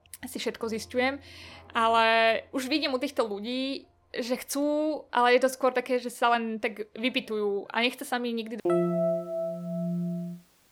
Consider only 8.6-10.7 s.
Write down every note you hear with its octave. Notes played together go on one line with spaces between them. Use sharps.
F3 E5